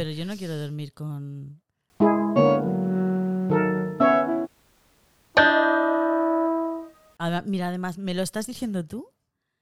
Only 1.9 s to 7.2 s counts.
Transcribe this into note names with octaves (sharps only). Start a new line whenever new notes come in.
G#3 E4 G#4
D3 A#3 B3 C#5
F#3
D#3 A4 A#4
B3 C#4 C#5 E5
E4
D4 E4 D#5 G6